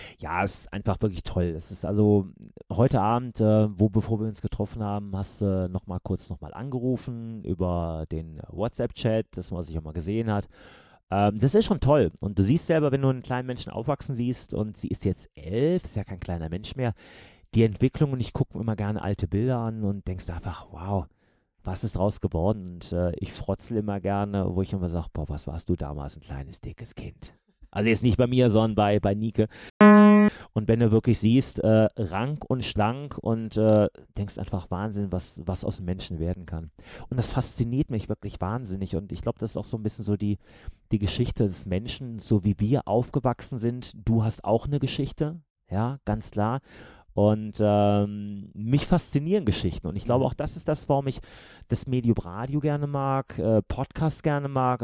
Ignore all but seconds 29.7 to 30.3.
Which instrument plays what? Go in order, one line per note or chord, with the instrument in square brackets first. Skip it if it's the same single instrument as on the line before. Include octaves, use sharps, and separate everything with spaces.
[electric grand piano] G#3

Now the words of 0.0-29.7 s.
Ja, es ist einfach wirklich toll. Es ist also heute Abend, äh, wo bevor wir uns getroffen haben, hast du noch mal kurz noch mal angerufen über den WhatsApp-Chat, das man sich auch mal gesehen hat. Ähm, das ist schon toll. Und du siehst selber, wenn du einen kleinen Menschen aufwachsen siehst und sie ist jetzt elf, ist ja kein kleiner Mensch mehr, die Entwicklung und ich gucke mir immer gerne alte Bilder an und denkst einfach, wow, was ist draus geworden? Und äh, ich frotzel immer gerne, wo ich immer sage, boah, was warst du damals, ein kleines, dickes Kind. Also jetzt nicht bei mir, sondern bei, bei Nike.